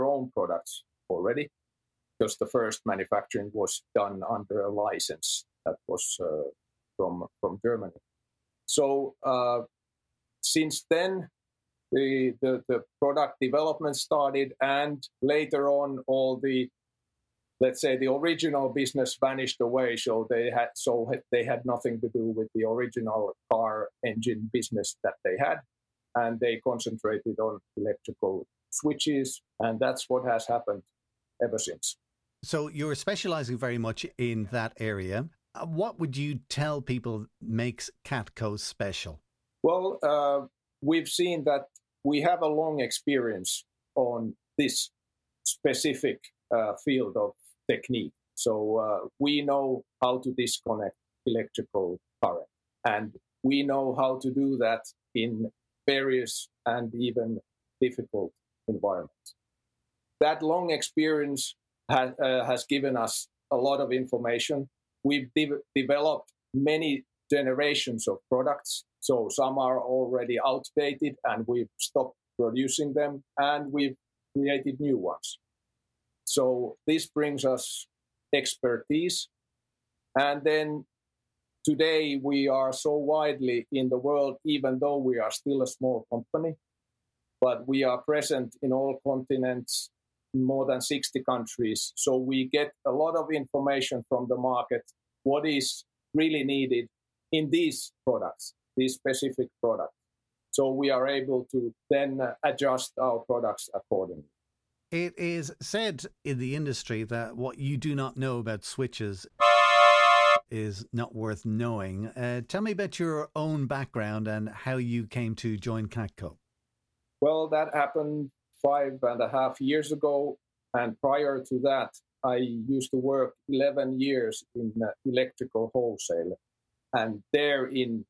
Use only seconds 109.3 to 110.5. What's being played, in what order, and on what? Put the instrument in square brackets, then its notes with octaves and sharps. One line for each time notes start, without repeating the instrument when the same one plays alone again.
[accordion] D5 F5 C6 C#6 D#6 E6